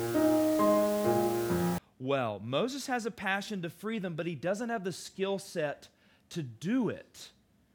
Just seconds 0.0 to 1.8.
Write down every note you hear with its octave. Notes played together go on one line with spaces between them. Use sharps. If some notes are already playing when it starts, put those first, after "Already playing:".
Already playing: A#2
D#4
G#3 C6
A#2
F2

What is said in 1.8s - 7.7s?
well. Moses has a passion to free them, but he doesn't have the skill set to do it.